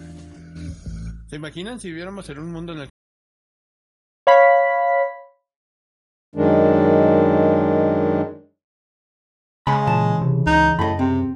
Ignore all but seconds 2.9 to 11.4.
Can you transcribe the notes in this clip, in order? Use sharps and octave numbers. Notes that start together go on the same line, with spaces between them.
C#5 F5 B5 B6
F#2 D#3 G#3 D4
C#3 G#3 B5
A#2 E3 A5
C3
C#2 D#4
F#2 A2 D#5 B5
C3 C4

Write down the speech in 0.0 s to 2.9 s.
¿Se imaginan si viviéramos en un mundo en el